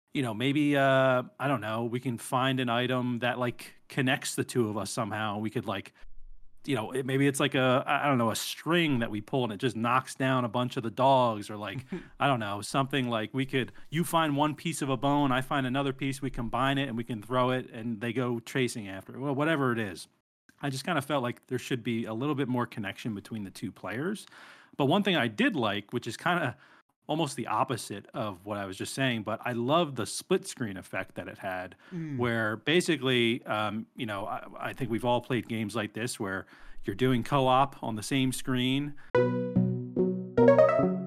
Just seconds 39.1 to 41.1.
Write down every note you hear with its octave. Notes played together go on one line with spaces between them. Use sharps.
B2 F#3 B4
B2 F#3
B2 F#3
B2 F#3 A#4
C#5
D#5
E5
C#3 F#3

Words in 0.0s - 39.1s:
you know, maybe uh I don't know, we can find an item that like connects the two of us somehow. We could like you know, it, maybe it's like a I don't know, a string that we pull and it just knocks down a bunch of the dogs or like I don't know, something like we could you find one piece of a bone, I find another piece, we combine it and we can throw it and they go chasing after it. Well, whatever it is. I just kind of felt like there should be a little bit more connection between the two players. But one thing I did like, which is kind of almost the opposite of what I was just saying, but I love the split screen effect that it had, mm. where basically, um, you know, I, I, think we've all played games like this where you're doing co op on the same screen.